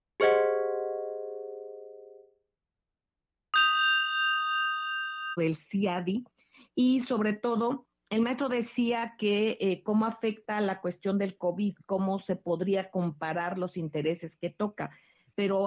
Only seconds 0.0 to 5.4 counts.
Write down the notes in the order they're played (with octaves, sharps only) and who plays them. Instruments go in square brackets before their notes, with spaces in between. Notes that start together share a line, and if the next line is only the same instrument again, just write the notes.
[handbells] G4 G#4 C5 D#5 F#5
[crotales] D#6 G6 F7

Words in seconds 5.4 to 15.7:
del CIADI y sobre todo el maestro decía que eh, cómo afecta la cuestión del COVID, cómo se podría comparar los intereses que toca. Pero